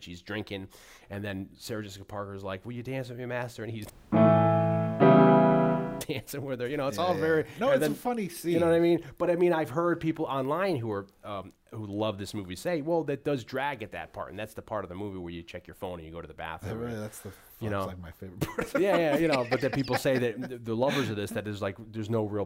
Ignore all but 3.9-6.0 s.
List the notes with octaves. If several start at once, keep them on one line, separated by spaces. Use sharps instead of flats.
A2 E3 A3
C#3 E3 G3 B3 E4